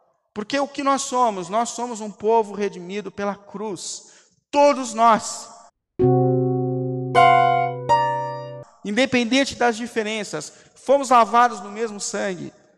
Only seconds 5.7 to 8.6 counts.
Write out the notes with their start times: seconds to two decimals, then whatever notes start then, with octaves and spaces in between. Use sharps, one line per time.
5.99 C3 C4 F#4
7.15 B4 F5 F#5 C6
7.89 D5 A#5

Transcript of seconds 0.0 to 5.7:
Porque o que nós somos? Nós somos um povo redimido pela cruz. Todos nós,